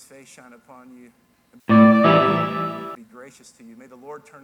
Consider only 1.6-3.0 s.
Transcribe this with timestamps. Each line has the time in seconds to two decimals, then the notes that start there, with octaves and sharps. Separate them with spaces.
1.69 A2 D5
1.93 D5
2.04 E3 G3 E5